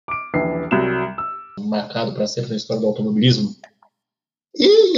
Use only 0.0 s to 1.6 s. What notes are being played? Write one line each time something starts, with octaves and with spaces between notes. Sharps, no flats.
D6 D7
D#1 A#1 E3 C7
C2 F#3 G3 E7
E6